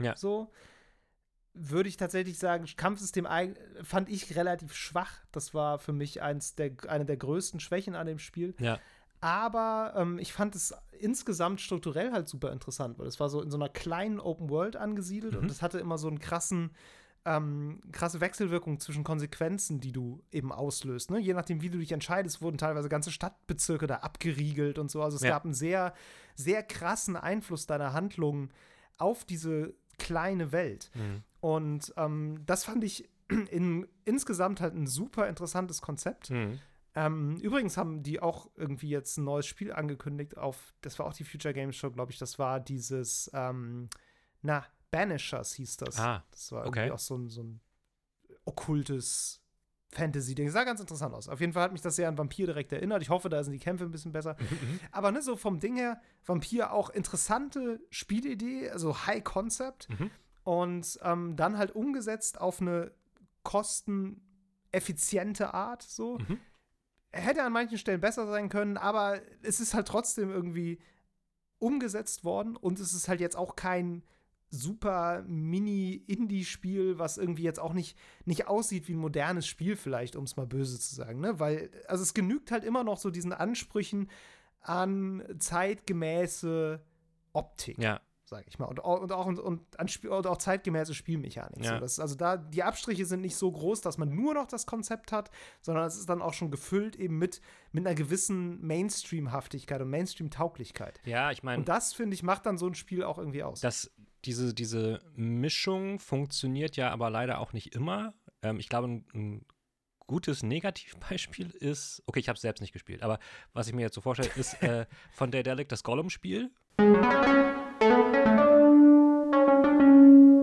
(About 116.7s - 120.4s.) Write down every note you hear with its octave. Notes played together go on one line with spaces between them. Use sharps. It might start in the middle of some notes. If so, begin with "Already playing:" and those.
G#3
F#3
B3
C#4
B3
C#4
A3
B3
C#4
A3
D4
C#4
C#4
D4
C#4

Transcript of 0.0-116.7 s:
Ja. So. Würde ich tatsächlich sagen, Kampfsystem fand ich relativ schwach. Das war für mich eins der, eine der größten Schwächen an dem Spiel. ja. Aber ähm, ich fand es insgesamt strukturell halt super interessant, weil es war so in so einer kleinen Open World angesiedelt Mhm. und es hatte immer so einen krassen, ähm, krasse Wechselwirkung zwischen Konsequenzen, die du eben auslöst. Ne? Je nachdem, wie du dich entscheidest, wurden teilweise ganze Stadtbezirke da abgeriegelt und so. Also es Ja. gab einen sehr, sehr krassen Einfluss deiner Handlungen auf diese kleine Welt. Mhm. Und ähm, das fand ich in, insgesamt halt ein super interessantes Konzept. Mhm. Ähm, übrigens haben die auch irgendwie jetzt ein neues Spiel angekündigt auf, das war auch die Future Games Show, glaube ich, das war dieses, ähm, na, Banishers hieß das. Ah, das war okay. irgendwie auch so ein, so ein okkultes Fantasy-Ding. Sah ganz interessant aus. Auf jeden Fall hat mich das sehr an Vampir direkt erinnert. Ich hoffe, da sind die Kämpfe ein bisschen besser. Aber ne, so vom Ding her, Vampir auch interessante Spielidee, also High Concept. Mhm. Und ähm, dann halt umgesetzt auf eine kosteneffiziente Art, so. Mhm. Hätte an manchen Stellen besser sein können, aber es ist halt trotzdem irgendwie umgesetzt worden und es ist halt jetzt auch kein super Mini-Indie-Spiel, was irgendwie jetzt auch nicht, nicht aussieht wie ein modernes Spiel, vielleicht, um es mal böse zu sagen, ne? Weil, also es genügt halt immer noch so diesen Ansprüchen an zeitgemäße Optik Ja. Sag ich mal. Und, auch- und, auch, und, und, an und auch zeitgemäße Spielmechanik. Ja. So, das, also da, die Abstriche sind nicht so groß, dass man nur noch das Konzept hat, sondern es ist dann auch schon gefüllt eben mit, mit einer gewissen Mainstream-Haftigkeit und Mainstream-Tauglichkeit. Ja, ich meine, Und das, finde ich, macht dann so ein Spiel auch irgendwie aus. das, diese, diese Mischung funktioniert ja aber leider auch nicht immer. Ähm, ich glaube, ein, ein gutes Negativbeispiel ist, okay, ich habe es selbst nicht gespielt, aber was ich mir jetzt so vorstelle, ist äh, von Daedalic das Gollum-Spiel,